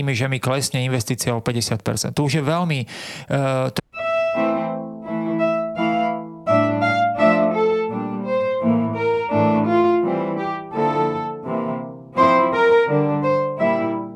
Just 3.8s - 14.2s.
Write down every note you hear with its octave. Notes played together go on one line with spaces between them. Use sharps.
E5
E3 A3 C4
E3 A3 E4
E5
E3 A3 E4 F5
A2 G3 D4 E5
F5
F3 A3 D4 E5
A4
A#2 G3 D4
C5
A2 E3 A#3
A#4
A2 E3 A3 D4
F4
E3 G3 C4
G4
D3 F3 A#3 E4 A4
C3 E3 A#3
F3 C4 E4 C5
A#4
D3 G3 D4
C5
A#2 G3 A#3 E4 E5